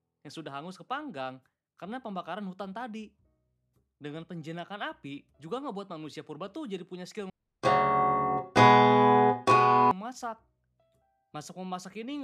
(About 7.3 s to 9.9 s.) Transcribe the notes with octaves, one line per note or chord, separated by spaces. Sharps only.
D2 C#3 F#3
B2 G#3 B3
B2 G#3 B3